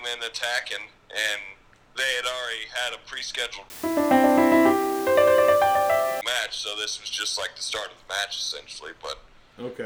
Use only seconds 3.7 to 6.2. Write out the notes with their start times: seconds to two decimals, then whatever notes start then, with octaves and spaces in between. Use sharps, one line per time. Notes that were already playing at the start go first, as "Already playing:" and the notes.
3.83 E4
3.97 D4
4.11 C4
4.24 D4
4.37 E4
4.52 E4
4.65 G4
5.07 C5
5.17 D5
5.27 C5
5.38 D5
5.48 D5
5.62 G5
5.75 D5
5.90 E5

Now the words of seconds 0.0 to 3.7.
in attacking, and they had already had a pre-scheduled